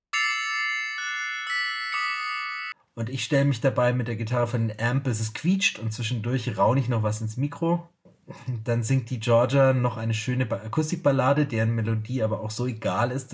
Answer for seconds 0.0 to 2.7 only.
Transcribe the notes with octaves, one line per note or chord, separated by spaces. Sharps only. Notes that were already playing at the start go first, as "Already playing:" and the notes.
D6 E6 A6 C7 C#7 F7
F#6
E6 B6
D6 D#6 B6 C#7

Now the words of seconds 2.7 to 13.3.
und ich stelle mich dabei mit der Gitarre von den Amp, bis es quietscht und zwischendurch raune ich noch was ins Mikro. Dann singt die Georgia noch eine schöne Akustikballade, deren Melodie aber auch so egal ist,